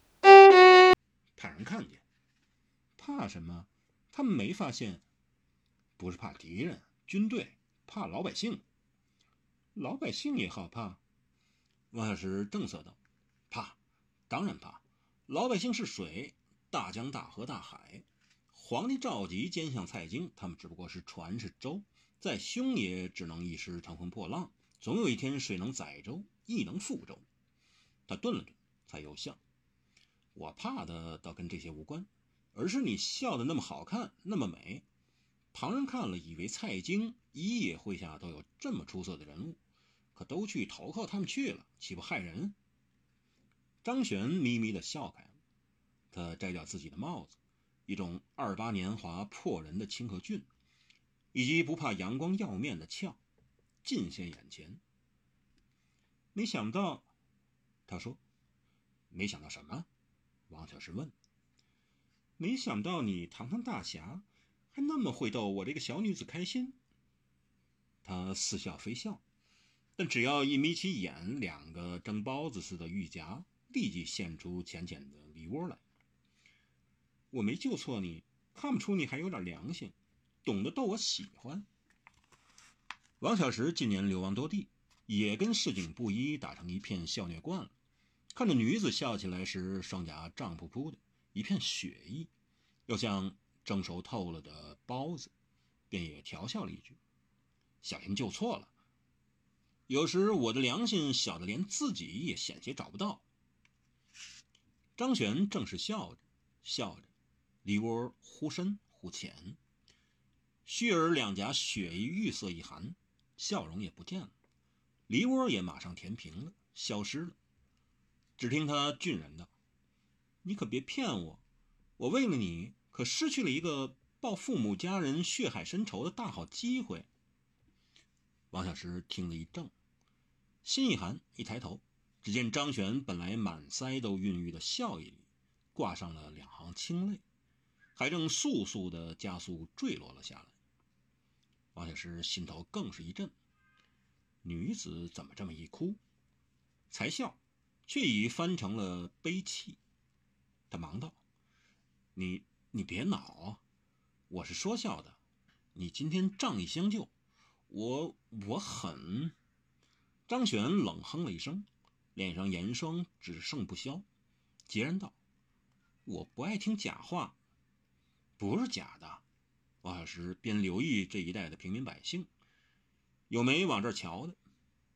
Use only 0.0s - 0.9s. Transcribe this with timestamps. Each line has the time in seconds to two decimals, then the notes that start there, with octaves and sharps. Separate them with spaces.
0.24 G4
0.53 F#4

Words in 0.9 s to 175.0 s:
：“怕人看见。”“怕什么？他们没发现。不是怕敌人、军队，怕老百姓。老百姓也好怕。”王小石正色道：“怕，当然怕。老百姓是水，大江大河大海。皇帝召集奸相蔡京，他们只不过是船是舟，再凶也只能一时乘风破浪。”总有一天，水能载舟，亦能覆舟。他顿了顿，才又笑。我怕的倒跟这些无关，而是你笑得那么好看，那么美，旁人看了以为蔡京一野麾下都有这么出色的人物，可都去投靠他们去了，岂不害人？张璇咪咪的笑开了，他摘掉自己的帽子，一种二八年华破人的清和俊，以及不怕阳光耀面的俏。尽现眼前。没想到，他说：“没想到什么？”王小石问。“没想到你堂堂大侠，还那么会逗我这个小女子开心。”他似笑非笑，但只要一眯起眼，两个蒸包子似的玉颊立即现出浅浅的梨窝来。我没救错你，看不出你还有点良心，懂得逗我喜欢。王小石近年流亡多地，也跟市井布衣打成一片，笑谑惯了。看着女子笑起来时，双颊胀扑扑的，一片血意，又像蒸熟透了的包子，便也调笑了一句：“小心救错了。有时我的良心小的连自己也险些找不到。”张璇正是笑着笑着，梨窝忽深忽浅，须儿两颊血一玉色一寒。笑容也不见了，梨窝也马上填平了，消失了。只听他俊然道：“你可别骗我，我为了你可失去了一个报父母家人血海深仇的大好机会。”王小石听了一怔，心一寒，一抬头，只见张璇本来满腮都孕育的笑意里，挂上了两行清泪，还正簌簌的加速坠落了下来。王小石心头更是一震，女子怎么这么一哭，才笑，却已翻成了悲泣。他忙道：“你你别恼，我是说笑的。你今天仗义相救，我我很。”张璇冷哼了一声，脸上严霜只剩不消，截然道：“我不爱听假话，不是假的。”王小石边留意这一带的平民百姓，有没往这儿瞧的？